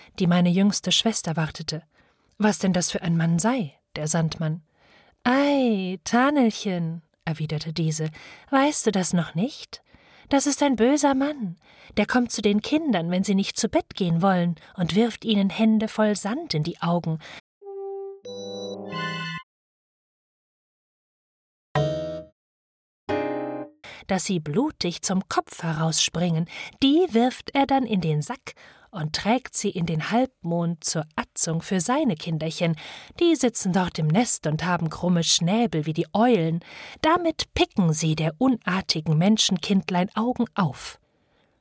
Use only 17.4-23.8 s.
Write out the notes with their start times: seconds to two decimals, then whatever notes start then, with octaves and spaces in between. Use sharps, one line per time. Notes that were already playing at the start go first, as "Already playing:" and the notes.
17.63 G4
18.25 G#2 G3 B4
18.92 E3 C6 F#6 A6
21.75 E2 D3 D#4
23.09 C3 C4 D4 D#4 F4 G#4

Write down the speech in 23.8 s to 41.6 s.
dass sie blutig zum Kopf herausspringen, die wirft er dann in den Sack und trägt sie in den Halbmond zur Atzung für seine Kinderchen, die sitzen dort im Nest und haben krumme Schnäbel wie die Eulen, damit picken sie der unartigen Menschenkindlein Augen auf.